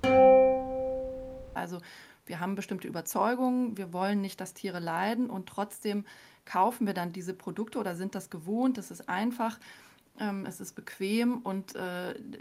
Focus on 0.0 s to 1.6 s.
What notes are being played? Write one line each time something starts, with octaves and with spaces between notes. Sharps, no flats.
C4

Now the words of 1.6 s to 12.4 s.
Also wir haben bestimmte Überzeugungen, wir wollen nicht, dass Tiere leiden und trotzdem kaufen wir dann diese Produkte oder sind das gewohnt, es ist einfach ähm, es ist bequem und äh,